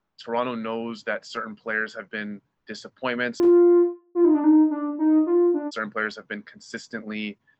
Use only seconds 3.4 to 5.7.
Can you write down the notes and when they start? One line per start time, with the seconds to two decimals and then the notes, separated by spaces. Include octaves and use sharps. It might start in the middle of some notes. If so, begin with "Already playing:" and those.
Already playing: F4
4.15 F4
4.25 D#4
4.34 D4
4.44 D#4
4.71 D4
4.99 D#4
5.27 F4
5.54 D4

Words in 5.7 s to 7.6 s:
Certain players have been consistently